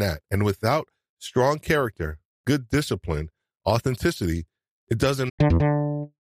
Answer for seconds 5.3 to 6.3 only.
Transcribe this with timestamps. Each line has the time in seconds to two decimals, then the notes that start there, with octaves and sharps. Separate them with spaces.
5.40 D3
5.50 E2
5.60 D3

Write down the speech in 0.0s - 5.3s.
that. And without strong character, good discipline, authenticity, it doesn't